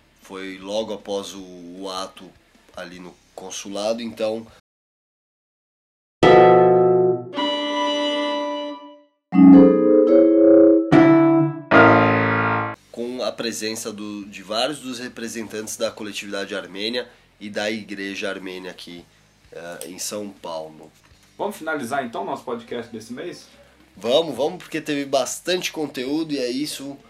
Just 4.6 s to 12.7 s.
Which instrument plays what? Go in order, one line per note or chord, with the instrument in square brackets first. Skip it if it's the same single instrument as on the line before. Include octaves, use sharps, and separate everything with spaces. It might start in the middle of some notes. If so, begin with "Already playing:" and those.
[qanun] B2 F3 A4 E5
[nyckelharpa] D4 B5
[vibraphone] F#3 G#3 C#4 D#4
B3 D#4 G#4 A4 C5
E4 G#4 C5 C#5
[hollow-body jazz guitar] D3 E4
[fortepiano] A1 E4 A#4 D#5 F5 F6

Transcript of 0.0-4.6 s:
foi logo após o, o ato ali no consulado, então